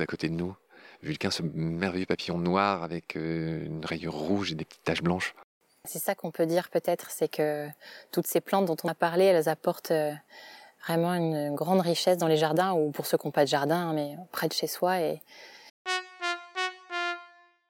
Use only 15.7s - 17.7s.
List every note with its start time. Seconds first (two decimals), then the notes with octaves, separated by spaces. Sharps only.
15.87 F#4
16.22 F4
16.56 F#4
16.91 F4